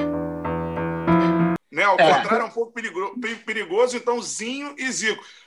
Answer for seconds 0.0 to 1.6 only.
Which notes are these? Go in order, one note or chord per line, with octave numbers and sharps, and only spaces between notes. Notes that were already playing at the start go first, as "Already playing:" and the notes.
Already playing: E2 D4
E2
E2
E2
F3 E4
F3